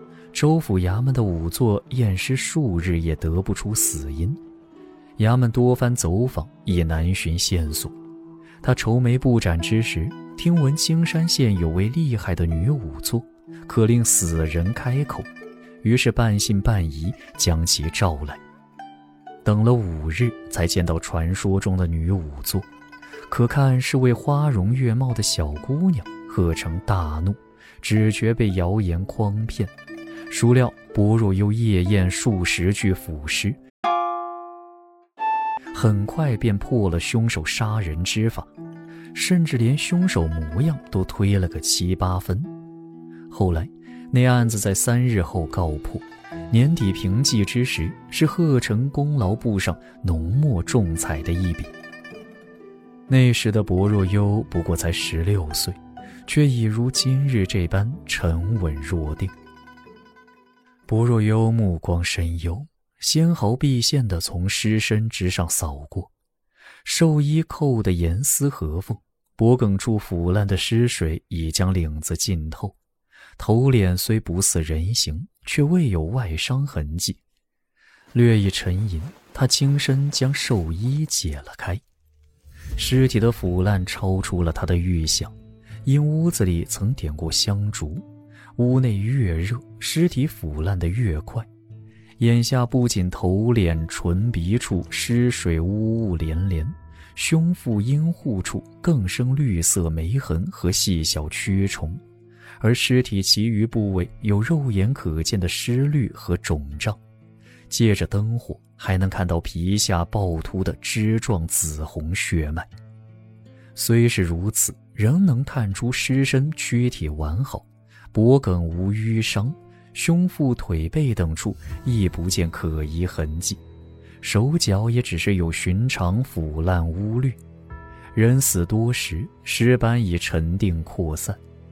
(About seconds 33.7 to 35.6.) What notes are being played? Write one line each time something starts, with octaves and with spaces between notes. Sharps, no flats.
F4 G#5 D6
A5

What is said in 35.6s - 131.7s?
很快便破了凶手杀人之法，甚至连凶手模样都推了个七八分。后来，那案子在三日后告破，年底评记之时，是贺成功劳簿上浓墨重彩的一笔。那时的薄若幽不过才十六岁，却已如今日这般沉稳若定。薄若幽目光深幽，纤毫毕现地从尸身之上扫过，寿衣扣得严丝合缝，脖颈处腐烂的尸水已将领子浸透，头脸虽不似人形，却未有外伤痕迹。略一沉吟，他轻身将寿衣解了开。尸体的腐烂超出了他的预想，因屋子里曾点过香烛，屋内越热，尸体腐烂的越快。眼下不仅头脸唇鼻处湿水污物连连，胸腹阴户处更生绿色霉痕和细小蛆虫，而尸体其余部位有肉眼可见的湿绿和肿胀，借着灯火。还能看到皮下暴突的枝状紫红血脉。虽是如此，仍能探出尸身躯体完好，脖颈无淤伤，胸腹、腿背等处亦不见可疑痕迹，手脚也只是有寻常腐烂污绿。人死多时，尸斑已沉定扩散，